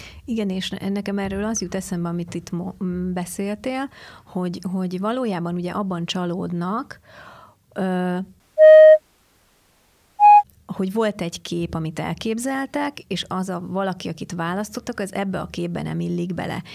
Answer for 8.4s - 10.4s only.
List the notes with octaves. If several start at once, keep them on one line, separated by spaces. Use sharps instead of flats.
D#5
G#5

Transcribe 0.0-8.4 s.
Igen, és nekem erről az jut eszembe, amit itt beszéltél, hogy, hogy valójában ugye abban csalódnak, ö,